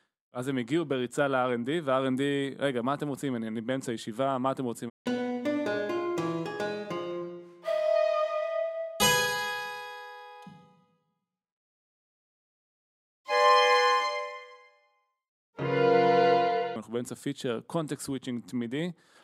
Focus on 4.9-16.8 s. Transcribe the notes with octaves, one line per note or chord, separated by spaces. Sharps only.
B3
D4
G#3
F4
E3
G#4
G#3
F3
D#5 E5
G#4 B4 G#5
B4 D5 G#5 C6
C#3 F3 F#3 F4 A#4 B4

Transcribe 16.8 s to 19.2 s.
אנחנו באמצע feature, context switching תמידי,